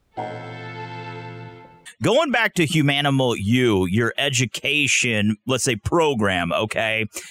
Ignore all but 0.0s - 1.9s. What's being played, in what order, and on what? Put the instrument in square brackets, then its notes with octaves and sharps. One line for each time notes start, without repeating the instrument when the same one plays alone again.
[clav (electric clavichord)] A1 D#4 F#5 [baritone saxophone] F2 [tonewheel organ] A#2 E3 [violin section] A4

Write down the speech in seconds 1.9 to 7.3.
Going back to Humanimal U, your education, let's say, program, okay?